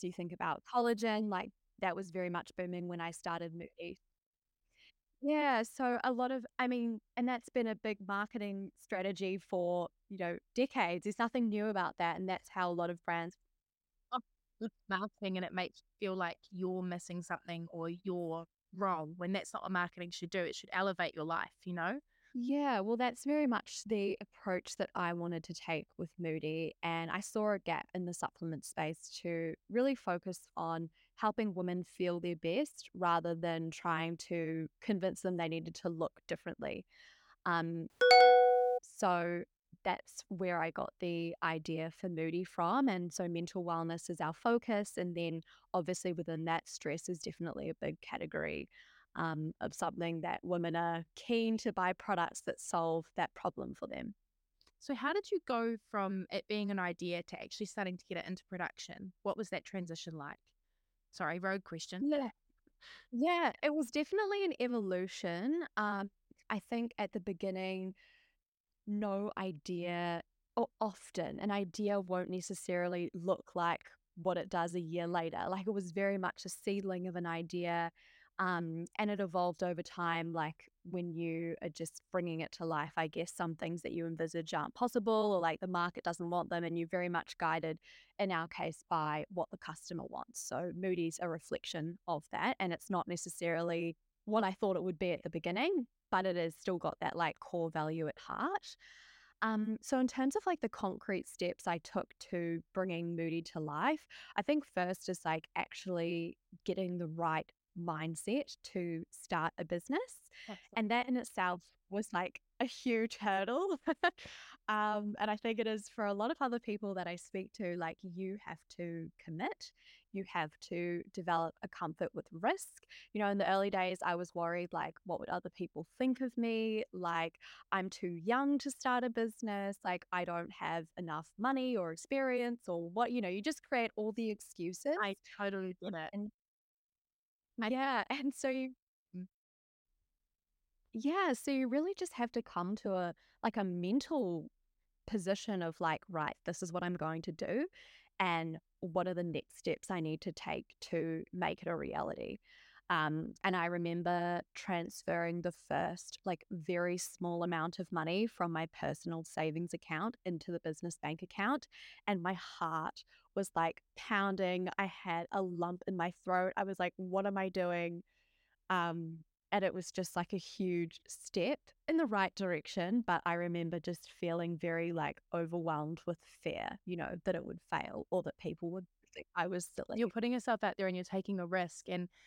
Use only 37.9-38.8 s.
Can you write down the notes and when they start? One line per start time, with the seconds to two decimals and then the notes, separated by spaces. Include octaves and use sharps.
38.01 B4
38.11 F#5
38.20 B4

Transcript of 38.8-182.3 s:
so that's where I got the idea for Moodi from. And so mental wellness is our focus. And then obviously within that, stress is definitely a big category um, of something that women are keen to buy products that solve that problem for them. So, how did you go from it being an idea to actually starting to get it into production? What was that transition like? Sorry, road question. Yeah. Yeah, it was definitely an evolution. Um, I think at the beginning, no idea, or often an idea won't necessarily look like what it does a year later. Like it was very much a seedling of an idea. Um, and it evolved over time, like when you are just bringing it to life. I guess some things that you envisage aren't possible, or like the market doesn't want them, and you're very much guided, in our case, by what the customer wants. So Moodi's a reflection of that, and it's not necessarily what I thought it would be at the beginning, but it has still got that like core value at heart. Um, so in terms of like the concrete steps I took to bringing Moodi to life, I think first is like actually getting the right mindset to start a business. And that in itself was like a huge hurdle. um, and I think it is for a lot of other people that I speak to, like you have to commit, you have to develop a comfort with risk. You know, in the early days, I was worried, like, what would other people think of me? Like, I'm too young to start a business. Like, I don't have enough money or experience or what, you know, you just create all the excuses. I totally get it. And yeah. And so you, mm. Yeah, so you really just have to come to a like a mental position of like, right, this is what I'm going to do. And what are the next steps I need to take to make it a reality? Um, and I remember transferring the first, like, very small amount of money from my personal savings account into the business bank account. And my heart was like pounding. I had a lump in my throat. I was like, what am I doing? Um, and it was just like a huge step in the right direction. But I remember just feeling very like overwhelmed with fear, you know, that it would fail or that people would think I was silly. You're putting yourself out there and you're taking a risk. And